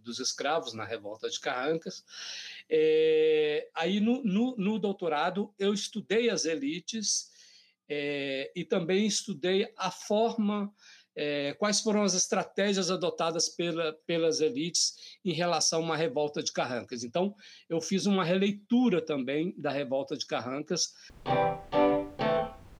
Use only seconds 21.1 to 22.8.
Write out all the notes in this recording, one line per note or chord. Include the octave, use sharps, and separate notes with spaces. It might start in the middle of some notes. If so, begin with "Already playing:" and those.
E2 C3 E3 G3 C4
D3 G3 B3 D4
E3 A3 C4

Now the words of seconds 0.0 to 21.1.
dos escravos na revolta de Carrancas. É, aí no, no, no, doutorado eu estudei as elites é, e também estudei a forma, é, quais foram as estratégias adotadas pela, pelas elites em relação a uma revolta de Carrancas. Então, eu fiz uma releitura também da revolta de Carrancas